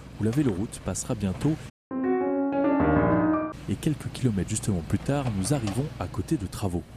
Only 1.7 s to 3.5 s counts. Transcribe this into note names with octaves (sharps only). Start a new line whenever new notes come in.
C4
F#4
C#4
C#4
D4
D#2
A#1
D#4
D6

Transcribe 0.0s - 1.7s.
où la véloroute passera bientôt,